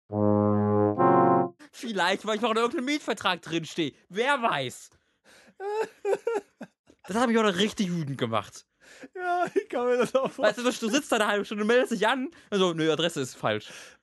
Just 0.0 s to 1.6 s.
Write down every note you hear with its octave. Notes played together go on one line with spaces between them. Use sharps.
G#2
A#2 C#3 F#3 C4 F4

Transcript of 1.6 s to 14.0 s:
Vielleicht, weil ich noch in irgendeinem Mietvertrag drinstehe. Wer weiß? Das hat mich auch noch richtig wütend gemacht. Ja, ich kann mir das auch Weißt vorstellen. du, du sitzt da eine halbe Stunde, meldest dich an. Also, nö, Adresse ist falsch.